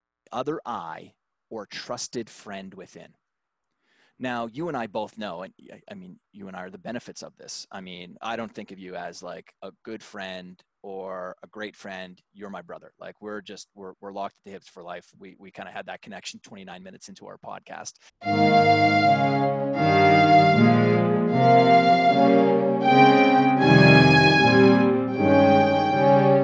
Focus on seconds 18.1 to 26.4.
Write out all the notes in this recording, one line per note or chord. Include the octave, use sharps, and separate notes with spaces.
G#2 D#3 A#3 F5
C#3 G#3 C#4
G2 D#3 G3 F5
A#2 F3 G#3
C3 F3 A#3 F5
C#3 G3 A#3 C#4
C#3 G#3 C4 G5
F2 C3 D#3 G3 G#5
A#2 G3 C4
G2 D#3 G#3 C#4 G5
C#3 G3 C#4